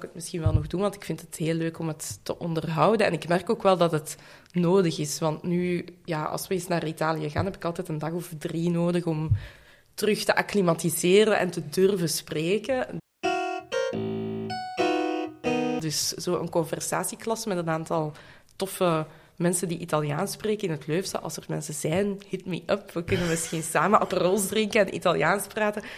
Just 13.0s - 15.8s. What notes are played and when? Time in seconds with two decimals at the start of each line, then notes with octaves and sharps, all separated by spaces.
13.24 E4 F#4 F5
13.72 A#4 C5 C#5
13.93 A1
14.50 F#5
14.78 D#4 F4 F#4 B4 E5 C#6
15.44 D#3 B3 D#4